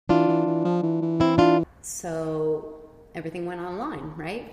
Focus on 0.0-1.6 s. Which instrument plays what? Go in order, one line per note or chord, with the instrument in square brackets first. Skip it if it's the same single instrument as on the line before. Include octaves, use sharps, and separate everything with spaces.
[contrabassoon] E3 [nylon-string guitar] D4 F4
[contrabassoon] E3
E3
F3
E3
E3
[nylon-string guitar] C4 E4
D4 F4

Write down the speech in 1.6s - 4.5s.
So everything went online, right?